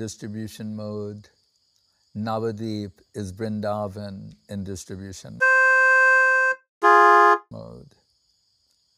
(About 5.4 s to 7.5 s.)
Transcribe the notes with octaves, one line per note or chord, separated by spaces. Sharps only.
C5
F4 G#4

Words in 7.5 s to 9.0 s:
mode.